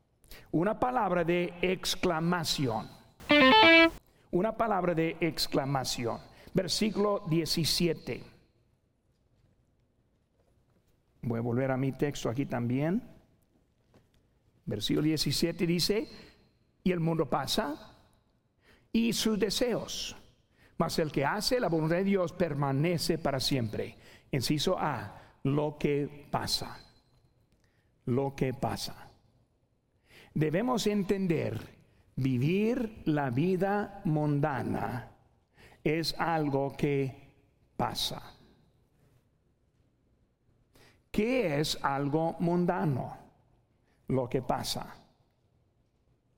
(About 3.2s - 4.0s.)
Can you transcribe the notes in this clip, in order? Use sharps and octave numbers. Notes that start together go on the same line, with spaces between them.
D4
C4
A4
E4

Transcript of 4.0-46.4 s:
Una palabra de exclamación versículo 17. Voy a volver a mi texto aquí también. Versículo 17 dice, y el mundo pasa y sus deseos, mas el que hace la voluntad de Dios permanece para siempre. Inciso A, lo que pasa, lo que pasa. Debemos entender, vivir la vida mundana es algo que pasa. ¿Qué es algo mundano? Lo que pasa.